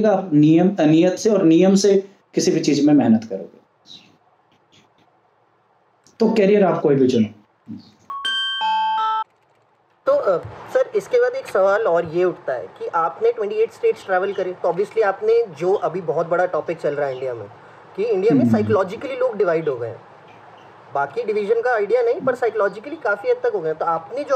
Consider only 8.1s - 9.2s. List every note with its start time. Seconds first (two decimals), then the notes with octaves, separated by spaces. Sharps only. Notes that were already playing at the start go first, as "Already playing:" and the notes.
Already playing: C#6
8.25 G6 G7
8.61 A5
8.98 E6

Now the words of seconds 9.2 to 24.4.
तो सर इसके बाद एक सवाल और ये उठता है कि आपने 28 स्टेट्स ट्रैवल करे तो ऑब्वियसली आपने जो अभी बहुत बड़ा टॉपिक चल रहा है इंडिया में कि इंडिया में साइकोलॉजिकली हम्म। लोग डिवाइड हो गए हैं बाकी डिवीज़न का आइडिया नहीं पर साइकोलॉजिकली काफ़ी हद तक हो गए तो आपने जो